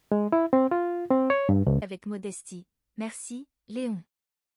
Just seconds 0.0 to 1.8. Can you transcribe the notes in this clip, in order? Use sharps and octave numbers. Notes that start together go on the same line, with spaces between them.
G#3
E4
C4
F4
C4
C#5
G2
C#2